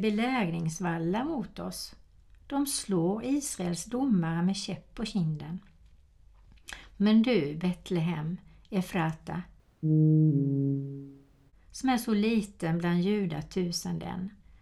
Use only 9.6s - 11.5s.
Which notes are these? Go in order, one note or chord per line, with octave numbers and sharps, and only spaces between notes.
D#3
C#3